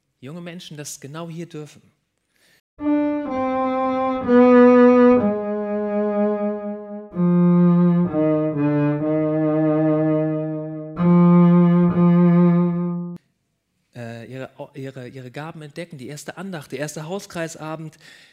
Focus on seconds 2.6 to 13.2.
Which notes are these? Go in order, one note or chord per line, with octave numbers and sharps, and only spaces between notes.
D4
C4
B3
G#3
F3
D#3
D3
D#3
F3
F3